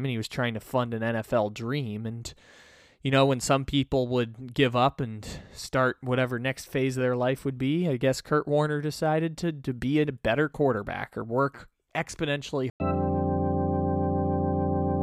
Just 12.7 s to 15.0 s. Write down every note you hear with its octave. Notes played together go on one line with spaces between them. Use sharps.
F2 D3 G3 C4 E5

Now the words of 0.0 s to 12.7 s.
and he was trying to fund an NFL dream and you know when some people would give up and start whatever next phase of their life would be I guess Kurt Warner decided to to be a better quarterback or work exponentially